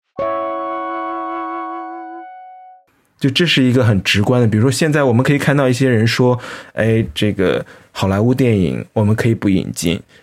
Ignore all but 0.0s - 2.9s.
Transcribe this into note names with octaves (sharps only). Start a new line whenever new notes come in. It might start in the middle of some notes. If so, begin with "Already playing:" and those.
E4 C#5 E5 F#5 C#6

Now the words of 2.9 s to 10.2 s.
就这是一个很直观的，比如说现在我们可以看到一些人说，哎，这个好莱坞电影我们可以不引进，